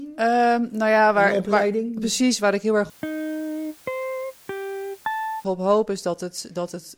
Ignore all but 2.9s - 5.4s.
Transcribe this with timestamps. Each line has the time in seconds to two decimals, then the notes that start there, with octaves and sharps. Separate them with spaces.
3.03 D#4
3.87 C5
4.49 G4
5.06 A5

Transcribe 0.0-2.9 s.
Um, nou ja, waar, waar, precies waar ik heel erg